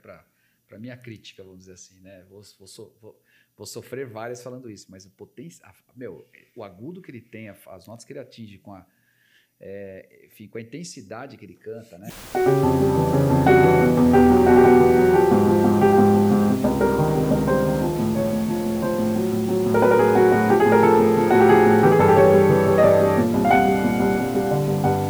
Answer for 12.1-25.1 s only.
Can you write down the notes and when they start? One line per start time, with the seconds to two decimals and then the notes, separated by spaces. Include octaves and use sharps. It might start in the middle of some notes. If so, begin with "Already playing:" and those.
12.35 F#4
12.46 C#3 G4
12.63 F2
12.80 G3
12.96 E3
13.13 C#3
13.30 F2
13.46 G3 F#4
13.63 E3
13.81 B2
13.97 E2
14.13 E2 G4
14.30 F#3
14.46 B2 F#4
14.56 G4
14.64 E2 F#4
14.80 E2
14.97 F#3
15.13 F3 G4
15.31 G#2
15.47 F3
15.64 G#2
15.81 F3 G4
15.92 G4
15.98 G#2
16.14 F3
16.31 G#2
16.48 C3
16.64 C#2
16.81 G3 A#4
16.98 D#3
17.15 C3
17.31 C#2
17.48 G3 C5
17.65 D#3
17.82 F3
17.99 A2
18.15 F3 C#5
18.32 A2
18.48 F3
18.65 A2
18.82 F3 C5
18.99 A2
19.16 F#3
19.32 A2
19.49 F#3
19.66 A2
19.74 A#4
19.82 F#3 B4
19.91 A#4
19.99 A2 G#4
20.15 F#3 F#4
20.32 A2 F#4
20.49 F3 G4
20.60 G#4
20.66 A2
20.72 A#4
20.82 F3 A4
20.99 A2
21.16 F3
21.30 A2 F#4
21.40 G4
21.49 F3 G#4
21.66 A2
21.83 E3 G4
21.92 G#4
21.99 G2 A4
22.08 G4
22.16 G2 C#5
22.33 G3
22.49 E3
22.66 G2
22.78 D#5
22.83 G2 D5
23.00 G3
23.17 A#2
23.34 C2
23.45 F5
23.51 C2 F#5
23.66 G3
23.84 A#2
24.00 C2
24.18 C2
24.34 G3
24.51 D3
24.68 G2
24.84 G2 F#5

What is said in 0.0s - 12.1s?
Pra, pra minha crítica, vamos dizer assim, né? Vou, vou, vou, vou sofrer várias falando isso, mas a potência. A, meu, o agudo que ele tem, as notas que ele atinge com a. É, enfim, com a intensidade que ele canta, né?